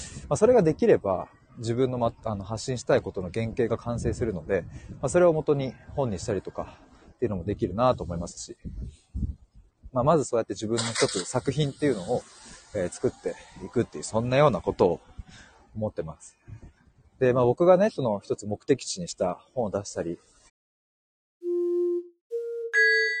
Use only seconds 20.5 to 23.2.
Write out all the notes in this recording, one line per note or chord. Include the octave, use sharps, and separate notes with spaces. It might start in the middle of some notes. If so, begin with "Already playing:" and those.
F4
A#4
A4 G#6 B6